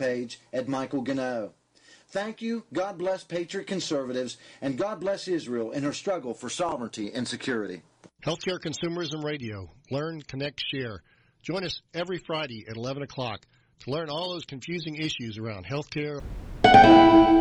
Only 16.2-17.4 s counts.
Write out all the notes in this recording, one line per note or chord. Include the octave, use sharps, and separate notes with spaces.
F#5
G5
E4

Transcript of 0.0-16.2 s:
page at Michael Gano. Thank you. God bless Patriot Conservatives, and God bless Israel in her struggle for sovereignty and security. Healthcare Consumerism Radio. Learn, connect, share. Join us every Friday at 11 o'clock to learn all those confusing issues around healthcare,